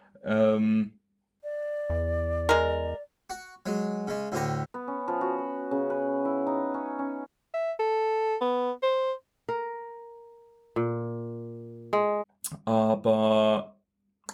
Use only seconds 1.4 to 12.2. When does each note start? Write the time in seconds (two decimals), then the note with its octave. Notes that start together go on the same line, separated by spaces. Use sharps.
1.44 D5
1.90 E2
2.49 G#3 A#4
3.30 F#4
3.66 F#3 G#3
4.08 C#3 G#3
4.32 D2 A2 D3 G4 A#5
4.74 B3
4.88 C#4
5.08 F3
5.21 F#4
5.38 B5
5.71 C#3
5.90 B4
6.25 E4
6.47 D#4
6.74 C#4
6.99 C#4
7.54 E5
7.79 A4
8.41 B3
8.83 C5
9.49 A#4
10.76 A#2
11.93 G#3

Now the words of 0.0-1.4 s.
Ähm,